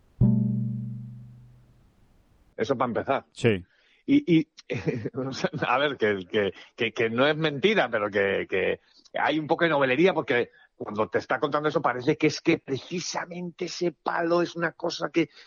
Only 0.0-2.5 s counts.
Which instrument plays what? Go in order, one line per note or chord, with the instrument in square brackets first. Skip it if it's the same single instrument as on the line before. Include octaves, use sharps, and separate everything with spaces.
[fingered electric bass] B2 G3 A3